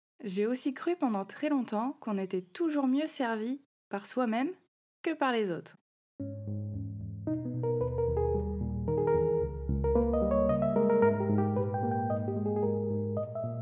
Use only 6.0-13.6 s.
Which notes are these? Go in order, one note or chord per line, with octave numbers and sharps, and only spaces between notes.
G#2 C#4
G#2
E2
E2
B2 D#4
B3
B2
A#4
D#2 B4
A#4
D#2
G#4
G3
A#2
D#3 A#4
G#4
A#4
E2
C#2
C#2
A#4
A#3 B4
D#5
G3
C#5
C#3 D#5
E5
G#3 A#4
A#4
G#2 A#4
G4
G#2
G4
A#2 B4
G5
A#3
G5
G#2 D#5
G4
G#3
G#4
G#4
G#2 A#4
G#2
A#2 D#5
E5
A#2